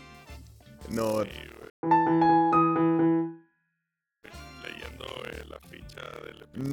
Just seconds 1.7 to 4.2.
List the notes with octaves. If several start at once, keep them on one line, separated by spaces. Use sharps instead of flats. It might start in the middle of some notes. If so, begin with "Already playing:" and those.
E3
A5
E3
G#5
E3
E3 D#6
E3
E3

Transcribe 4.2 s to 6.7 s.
leyendo eh, la del episodio.